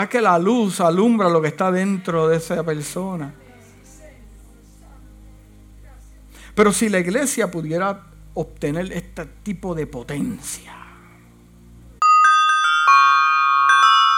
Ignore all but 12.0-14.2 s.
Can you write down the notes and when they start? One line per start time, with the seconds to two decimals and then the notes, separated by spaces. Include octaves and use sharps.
12.02 D#6
12.24 G6
12.49 G6
12.64 F6
12.88 C#6
13.69 G6
13.83 E6